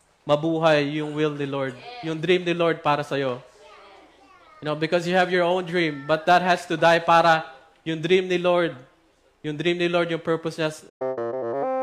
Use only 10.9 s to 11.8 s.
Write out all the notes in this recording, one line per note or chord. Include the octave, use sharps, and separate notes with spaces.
C3
A#2
C3
A#2
C#3
C4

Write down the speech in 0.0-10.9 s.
mabuhay yung will ni Lord, yung dream ni Lord para sa'yo. You know, because you have your own dream, but that has to die para yung dream ni Lord, yung dream ni Lord, yung purpose niya,